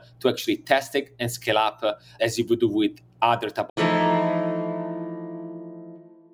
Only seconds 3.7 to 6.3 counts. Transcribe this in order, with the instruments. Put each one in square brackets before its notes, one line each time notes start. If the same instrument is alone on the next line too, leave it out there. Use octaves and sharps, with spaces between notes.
[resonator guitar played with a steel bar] E3 F3 A3 D#4 E4